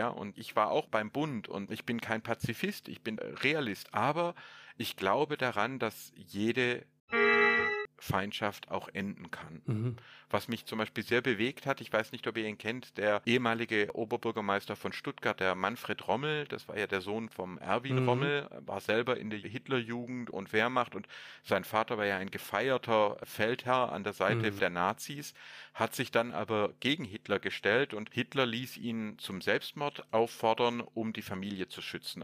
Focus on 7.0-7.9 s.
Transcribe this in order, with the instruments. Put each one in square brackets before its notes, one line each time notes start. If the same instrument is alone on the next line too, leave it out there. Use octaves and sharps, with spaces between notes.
[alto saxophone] A#3 [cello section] G#4 [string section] E6 B6